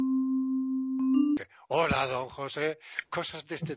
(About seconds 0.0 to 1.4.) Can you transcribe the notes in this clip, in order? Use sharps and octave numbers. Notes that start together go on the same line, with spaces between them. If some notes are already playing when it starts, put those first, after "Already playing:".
Already playing: C4
C4
D4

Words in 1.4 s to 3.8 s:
hola don José, cosas de este